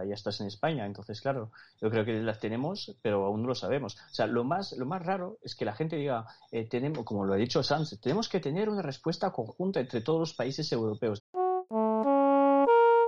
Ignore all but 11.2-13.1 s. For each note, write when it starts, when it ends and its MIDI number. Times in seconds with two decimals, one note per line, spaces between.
11.36 11.59 66
11.72 12.02 57
12.04 12.66 61
12.67 13.05 70